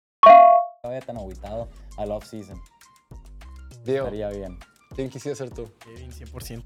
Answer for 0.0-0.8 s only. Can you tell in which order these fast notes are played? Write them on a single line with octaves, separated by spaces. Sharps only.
C#6 E5 F5